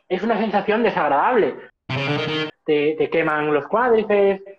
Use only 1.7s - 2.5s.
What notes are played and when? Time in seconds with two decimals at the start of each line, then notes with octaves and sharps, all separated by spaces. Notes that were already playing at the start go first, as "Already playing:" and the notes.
1.90 C3
1.97 C#3
2.08 D3
2.18 D#3
2.28 D#3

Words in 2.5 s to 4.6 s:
Te, te queman los cuádriceps,